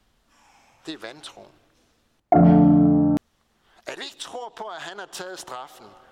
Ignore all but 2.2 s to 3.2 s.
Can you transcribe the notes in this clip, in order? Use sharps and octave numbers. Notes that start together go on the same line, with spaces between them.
F2 D3 A3 D4 F5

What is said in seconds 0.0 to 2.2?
Det er vantroen.